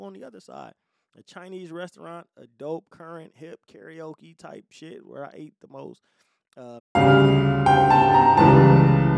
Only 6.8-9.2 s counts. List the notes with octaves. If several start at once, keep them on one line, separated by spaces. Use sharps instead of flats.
D2 C#3 G3 F5
G5
A5
A#5
C#2 C#3 E3 G3 A5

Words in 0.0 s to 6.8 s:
on the other side. A Chinese restaurant, a dope, current, hip karaoke type shit where I ate the most. A